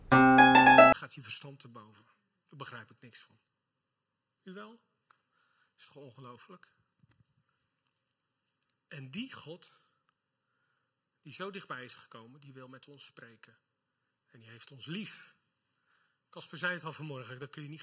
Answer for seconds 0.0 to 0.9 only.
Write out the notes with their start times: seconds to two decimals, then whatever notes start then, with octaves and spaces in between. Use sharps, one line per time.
0.12 C3
0.38 G#5
0.55 A5
0.66 G#5
0.78 E5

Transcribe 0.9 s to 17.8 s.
gaat hij verstand te boven. Daar begrijp ik niks van. U wel? Is toch ongelooflijk? En die God, die zo dichtbij is gekomen, die wil met ons spreken. En die heeft ons lief. Kasper zei het al vanmorgen, dat kun je niet